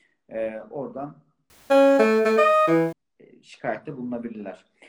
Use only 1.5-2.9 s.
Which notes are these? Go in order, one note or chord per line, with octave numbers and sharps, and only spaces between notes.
C#4
A3
A3
D#5
E3